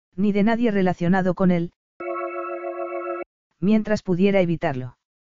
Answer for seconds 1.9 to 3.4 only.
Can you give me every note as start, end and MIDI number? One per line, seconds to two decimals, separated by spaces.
2.00 3.22 65
2.00 3.22 73
2.00 3.22 76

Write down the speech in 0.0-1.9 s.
ni de nadie relacionado con él,